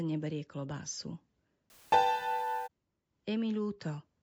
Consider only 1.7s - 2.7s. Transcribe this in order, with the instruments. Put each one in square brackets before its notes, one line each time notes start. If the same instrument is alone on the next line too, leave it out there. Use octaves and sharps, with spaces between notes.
[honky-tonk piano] B4 G5 A5